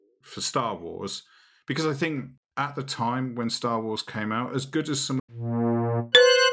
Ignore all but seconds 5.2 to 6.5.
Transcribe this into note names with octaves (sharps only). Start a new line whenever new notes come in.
A#2
B4 C5 F#6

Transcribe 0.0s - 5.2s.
for Star Wars, because I think at the time when Star Wars came out, as good as some